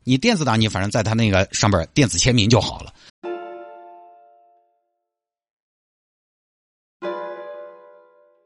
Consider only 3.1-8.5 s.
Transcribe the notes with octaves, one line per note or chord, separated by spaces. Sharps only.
F4 A4 D5 A5
F4 G#4 B4 D5